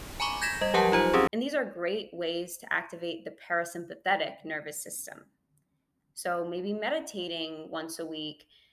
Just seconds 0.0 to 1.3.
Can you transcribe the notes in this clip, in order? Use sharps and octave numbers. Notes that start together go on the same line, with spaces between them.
G#5 A#5 B5 C#6 D6
G6 G#6 A#6 B6 E7
G3 D#5
F3 F#3 G4 A#4 F#5 A5
D#4 F4 C5
C4 C#4 G4 G#4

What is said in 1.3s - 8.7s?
And these are great ways to activate the parasympathetic nervous system. So maybe meditating once a week,